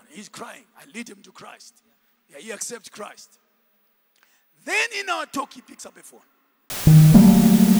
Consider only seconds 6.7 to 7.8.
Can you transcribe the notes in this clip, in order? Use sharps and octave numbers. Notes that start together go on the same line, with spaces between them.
D#3
F#3 G3 A3 A#3